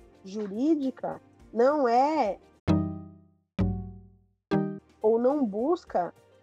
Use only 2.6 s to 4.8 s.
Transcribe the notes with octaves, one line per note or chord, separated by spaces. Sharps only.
F#2 E3 G3 D#4
A1 G2 F#3
D#3 G3 D#4 G4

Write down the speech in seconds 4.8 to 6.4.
ou não busca